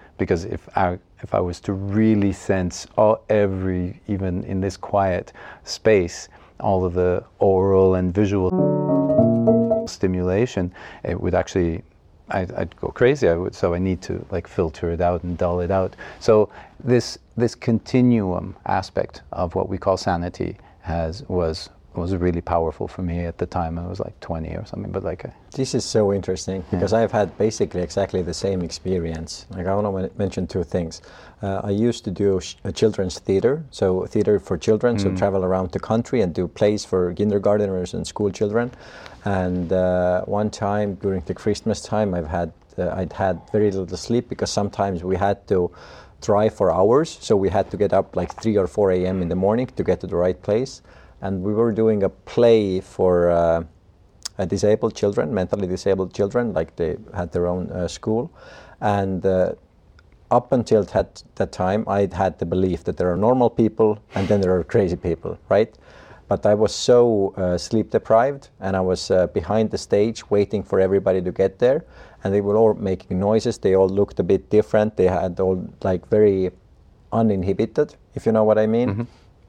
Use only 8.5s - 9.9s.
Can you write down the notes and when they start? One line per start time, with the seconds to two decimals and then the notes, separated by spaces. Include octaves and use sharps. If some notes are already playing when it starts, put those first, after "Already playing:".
Already playing: F#3
8.58 D3 D5
8.88 C#4 D#5
9.09 D#5
9.18 A#2 E5
9.46 A#3 E5
9.70 E5